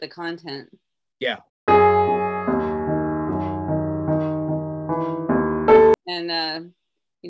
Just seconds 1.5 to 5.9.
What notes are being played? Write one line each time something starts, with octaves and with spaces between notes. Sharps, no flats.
F#2 G#4
F#2
D#2
D#3
F#2
D#3
D#3
D#3
E3
D#2
D#2 A4